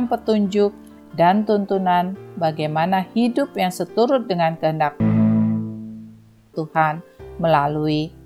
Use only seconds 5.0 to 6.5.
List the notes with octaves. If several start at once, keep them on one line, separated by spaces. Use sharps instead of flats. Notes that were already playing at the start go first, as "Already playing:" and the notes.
Already playing: A2 E3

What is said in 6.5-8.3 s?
Tuhan melalui